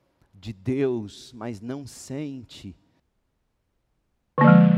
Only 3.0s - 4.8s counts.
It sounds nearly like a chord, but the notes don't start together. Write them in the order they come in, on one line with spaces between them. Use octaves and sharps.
D3 A#3 F3 G#3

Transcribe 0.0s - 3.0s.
de Deus, mas não sente